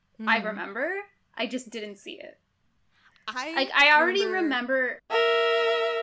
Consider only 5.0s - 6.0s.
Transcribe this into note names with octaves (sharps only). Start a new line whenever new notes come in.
A#4 E5